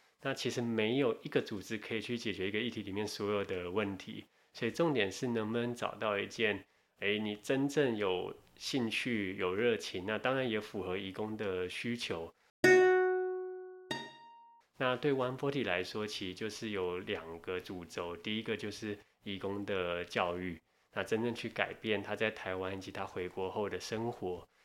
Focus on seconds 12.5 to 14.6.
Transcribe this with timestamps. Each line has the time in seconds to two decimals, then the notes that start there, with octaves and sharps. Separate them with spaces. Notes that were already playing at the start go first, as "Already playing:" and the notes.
12.64 F#4
13.91 A#5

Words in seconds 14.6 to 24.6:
那对 One Forty 来说，其实就是有两个主轴。第一个就是义工的教育，那真正去改变他在台湾以及他回国后的生活。